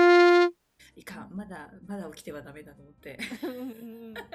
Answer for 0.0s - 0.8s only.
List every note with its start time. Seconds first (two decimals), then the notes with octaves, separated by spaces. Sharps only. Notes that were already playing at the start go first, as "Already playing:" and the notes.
Already playing: F4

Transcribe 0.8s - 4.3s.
いかんまだまだ起きてはダメだと思って